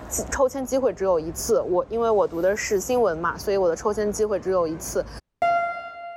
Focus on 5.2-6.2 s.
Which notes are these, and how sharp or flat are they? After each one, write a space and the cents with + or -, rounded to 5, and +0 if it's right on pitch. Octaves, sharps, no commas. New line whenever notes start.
F5 -25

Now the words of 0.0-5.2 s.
抽签机会只有一次，我因为我读的是新闻嘛，所以我的抽签机会只有一次。